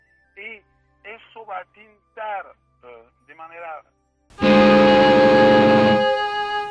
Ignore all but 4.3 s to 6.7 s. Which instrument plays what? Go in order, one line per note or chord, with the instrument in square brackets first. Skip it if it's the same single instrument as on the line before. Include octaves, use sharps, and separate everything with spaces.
[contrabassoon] D2 [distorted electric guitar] A2 G#3 [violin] G#4 [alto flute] C5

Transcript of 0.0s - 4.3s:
y eso va a tintar uh, de manera